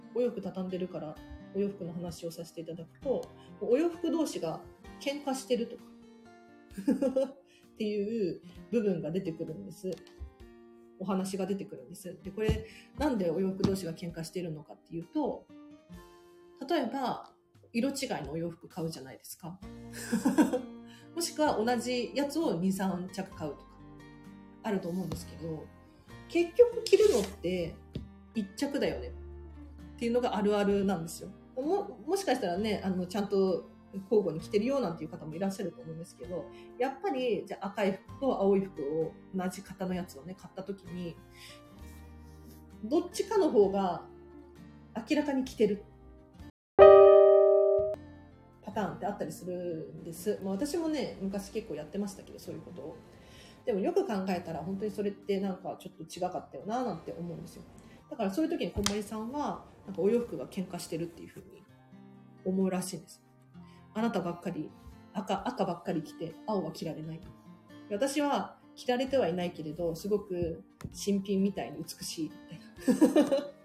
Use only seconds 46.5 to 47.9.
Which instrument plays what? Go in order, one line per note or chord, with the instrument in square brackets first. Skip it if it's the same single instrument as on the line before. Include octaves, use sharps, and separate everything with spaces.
[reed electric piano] G4 D5 D#5